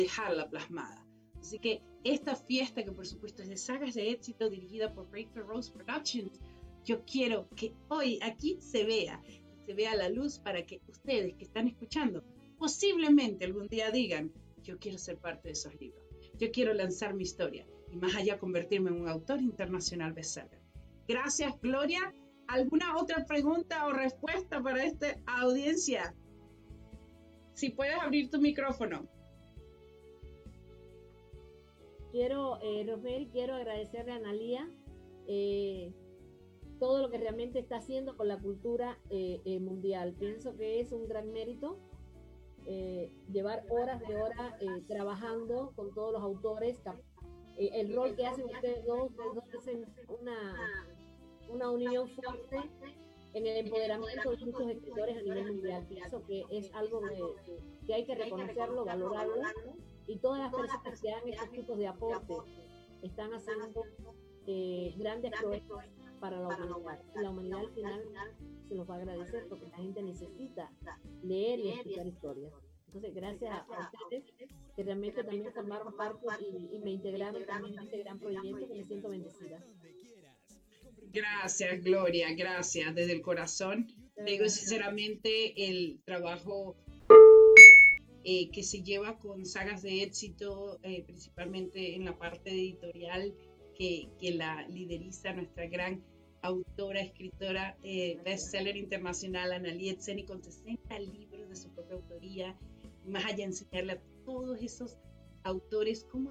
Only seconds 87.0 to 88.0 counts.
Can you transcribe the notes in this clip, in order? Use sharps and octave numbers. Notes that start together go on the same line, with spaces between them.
A4
C#7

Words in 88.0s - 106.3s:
eh, que se lleva con sagas de éxito, eh, principalmente en la parte editorial que, que la lideriza nuestra gran autora, escritora, eh, bestseller internacional, Annalie Etseni, con 60 libros de su propia autoría, más allá de enseñarle a todos esos autores cómo